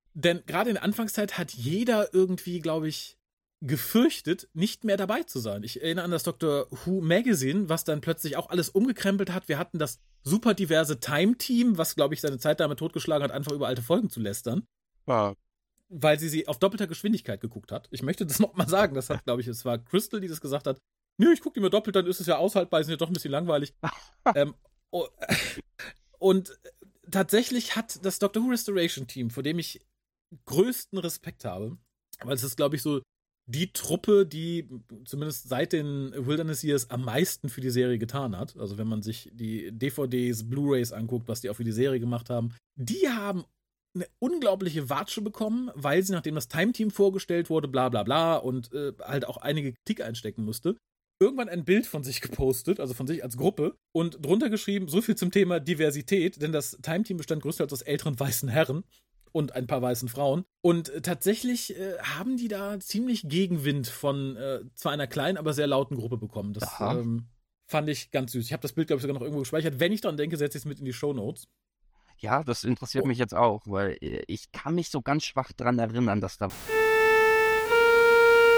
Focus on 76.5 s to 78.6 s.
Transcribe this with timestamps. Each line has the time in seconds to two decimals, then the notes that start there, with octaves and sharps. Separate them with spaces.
76.69 A4
77.68 A#4